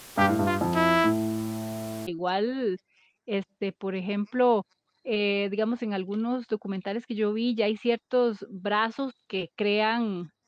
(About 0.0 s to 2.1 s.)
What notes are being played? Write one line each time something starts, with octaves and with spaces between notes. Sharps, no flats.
G2 G4
A2
G2
F4
F2
E4
A2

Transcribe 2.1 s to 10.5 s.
Igual, este, por ejemplo, eh, digamos, en algunos documentales que yo vi, ya hay ciertos brazos que crean